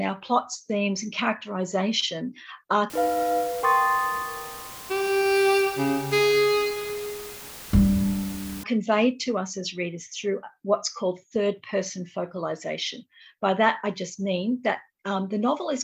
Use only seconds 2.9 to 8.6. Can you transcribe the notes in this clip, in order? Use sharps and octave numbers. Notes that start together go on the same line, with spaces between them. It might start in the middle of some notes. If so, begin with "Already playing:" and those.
D#4 B4 F5
A#4 G5 C6 C#6 D#6 A6
G4
C#3
G#4
G3 D4